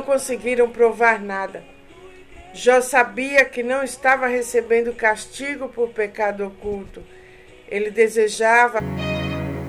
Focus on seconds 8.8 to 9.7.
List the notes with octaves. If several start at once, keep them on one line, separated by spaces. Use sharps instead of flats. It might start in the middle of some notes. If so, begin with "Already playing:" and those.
Already playing: E2 C#3 F#3
D#5